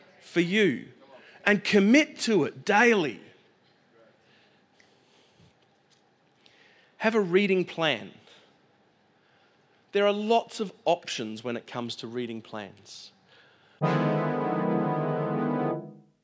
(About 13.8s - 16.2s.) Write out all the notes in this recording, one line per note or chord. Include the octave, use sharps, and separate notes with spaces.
D3 D#3 F3 G#3 B3 E4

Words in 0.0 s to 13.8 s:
for you and commit to it daily. Have a reading plan. There are lots of options when it comes to reading plans.